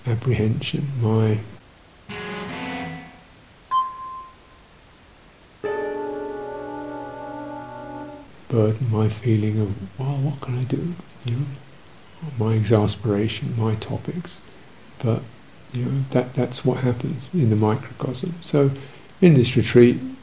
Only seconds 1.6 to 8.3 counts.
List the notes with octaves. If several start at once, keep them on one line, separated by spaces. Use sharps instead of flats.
F#3 G#3
F2 B3
C6
B2 C#4 D4 G#4 A4 D5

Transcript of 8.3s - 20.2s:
burden, my feeling of, well, what can I do? You know, my exasperation, my topics. But you know, that, that's what happens in the microcosm. So in this retreat,